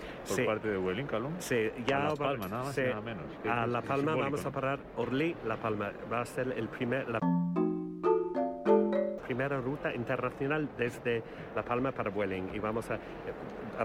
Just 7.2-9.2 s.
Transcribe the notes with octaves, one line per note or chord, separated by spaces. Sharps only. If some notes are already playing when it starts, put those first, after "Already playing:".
F3 C4
A3 D#4 F#4
F4 F#4 A4 A5
C4 D5 F5
G#3 F4 G4 A4 D5 A5
C#5 D5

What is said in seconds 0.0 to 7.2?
por parte de Vueling, Calum. Sí, ya a La Palma, nada más y nada menos. a La Palma vamos a parar Orly, La Palma. Va a ser el primer, la